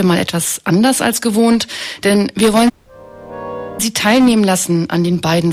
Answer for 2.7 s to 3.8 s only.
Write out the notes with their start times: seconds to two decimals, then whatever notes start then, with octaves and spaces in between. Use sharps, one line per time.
2.88 G2 D#3 G3 A#3 C5 D5
3.29 B4 C#5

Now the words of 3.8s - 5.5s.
Sie teilnehmen lassen an den beiden